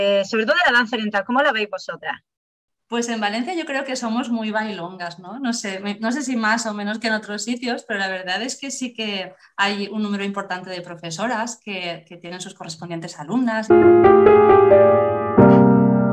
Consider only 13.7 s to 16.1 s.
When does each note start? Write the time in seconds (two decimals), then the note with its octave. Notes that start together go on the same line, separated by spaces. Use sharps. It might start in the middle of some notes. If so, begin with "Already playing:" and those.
Already playing: F4 G#4
13.81 F4
14.04 G4
14.26 G#4
14.49 G4
14.71 D5
15.37 C3 G3 A#3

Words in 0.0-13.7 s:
sobre todo de la danza oriental? ¿Cómo la veis vosotras? Pues en Valencia yo creo que somos muy bailongas, ¿no? No sé, no sé si más o menos que en otros sitios, pero la verdad es que sí que hay un número importante de profesoras que, tienen sus correspondientes alumnas